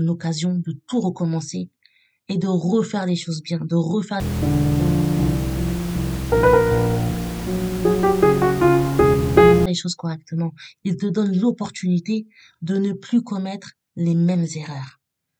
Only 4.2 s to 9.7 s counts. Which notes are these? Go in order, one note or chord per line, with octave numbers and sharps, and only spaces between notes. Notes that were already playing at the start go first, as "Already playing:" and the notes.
Already playing: E1
D3
F3
C2
F3
C2
A#1 A#4
B4
A#4
A#1
A#1
F#3
F#3 G#4
G4
C#3 G#4
F#4
C#3 F4
E1 G#4
F3 G#4